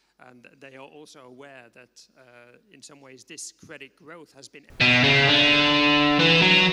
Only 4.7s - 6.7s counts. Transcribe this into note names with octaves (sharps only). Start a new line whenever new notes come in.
B2
C#3
D3
E3
F#3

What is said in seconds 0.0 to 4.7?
And they are also aware that, uh, in some ways, this credit growth has been